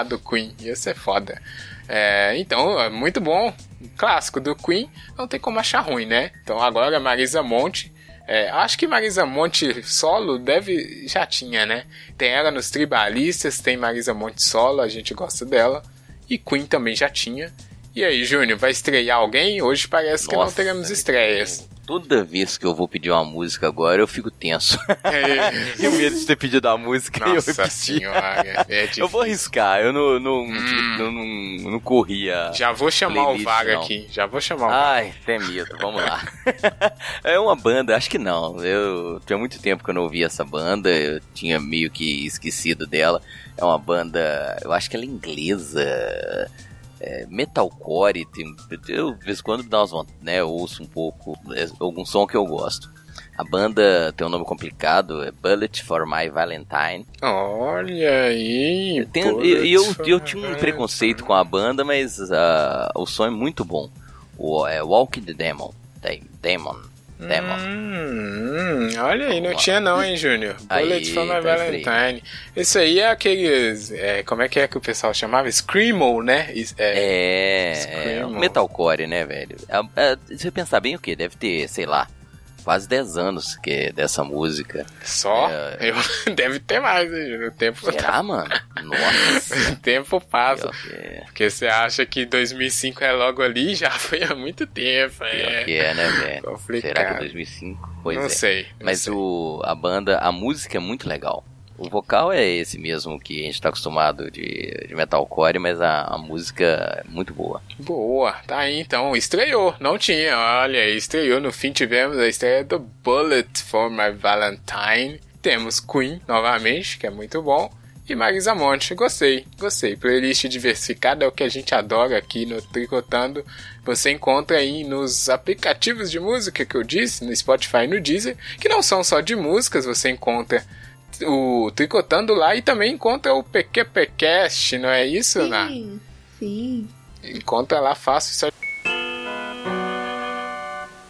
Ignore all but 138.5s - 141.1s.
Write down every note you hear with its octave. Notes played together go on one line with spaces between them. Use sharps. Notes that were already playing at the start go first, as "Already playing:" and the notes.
C#7
B3 F4 A4 E7 F#7
G#3 B4 F5
F#3 F#4 D5 F#5 G5 C6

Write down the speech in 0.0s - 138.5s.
do Queen, ia ser foda. É, então, é muito bom. Clássico do Queen, não tem como achar ruim, né? Então agora Marisa Monte. É, acho que Marisa Monte solo deve. já tinha, né? Tem ela nos Tribalistas, tem Marisa Monte solo, a gente gosta dela. E Queen também já tinha. E aí, Júnior, vai estrear alguém? Hoje parece Nossa, que não teremos estreias. Toda vez que eu vou pedir uma música agora, eu fico tenso. É. eu medo de ter pedido a música Nossa e eu senhora, é eu vou arriscar, eu não, não, hum. não, não, não corria. Já vou chamar playlist, o Vaga não. aqui, já vou chamar o Ai, tem medo, vamos lá. é uma banda, acho que não. Eu tinha muito tempo que eu não ouvia essa banda, eu tinha meio que esquecido dela. É uma banda, eu acho que ela é inglesa é, metalcore, tem, eu de vez em quando dá umas, né, ouço um pouco, é, algum som que eu gosto. A banda tem um nome complicado, é Bullet for My Valentine. Olha aí! E eu, eu, eu, tinha um preconceito com a banda, mas uh, o som é muito bom. O, é Walk the Demon. Demon. Demon. Hum, olha aí, não tinha não, hein, Júnior? Bullet for My Valentine. Isso aí é aqueles. É, como é que é que o pessoal chamava? Screamo, né? É. É, é metalcore, né, velho? É, é, se você pensar bem o que? Deve ter, sei lá, quase 10 anos que é dessa música. Só? É... Eu, deve ter mais, né? O tempo Será, tá... mano? Nossa. o tempo passa. Que... Porque você acha que 2005 é logo ali, já foi há muito tempo. É, que é né, velho? Complicado. Será que é 2005? Pois não é. sei. Não Mas sei. O, a banda, a música é muito legal. O vocal é esse mesmo que a gente tá acostumado de, de metalcore, mas a, a, música é muito boa. Boa, tá aí então. Estreou, não tinha, olha, estreou. No fim tivemos a estreia do Bullet for My Valentine. Temos Queen novamente, que é muito bom. E Marisa Monte, gostei, gostei. Playlist diversificada é o que a gente adora aqui no Tricotando. Você encontra aí nos aplicativos de música que eu disse, no Spotify e no Deezer, que não são só de músicas, você encontra o Tricotando lá e também encontra o PQPcast, não é isso, sim, Ná? Sim. Encontra lá fácil, só